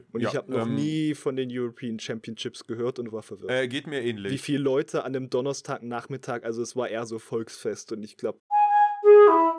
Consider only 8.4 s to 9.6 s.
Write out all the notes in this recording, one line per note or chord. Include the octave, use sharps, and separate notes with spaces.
G#5
G#5
G#4
E4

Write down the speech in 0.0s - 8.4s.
Und ja, ich habe noch ähm, nie von den European Championships gehört und war verwirrt. Äh, geht mir ähnlich. Wie viele Leute an dem Donnerstagnachmittag, also es war eher so Volksfest und ich glaube,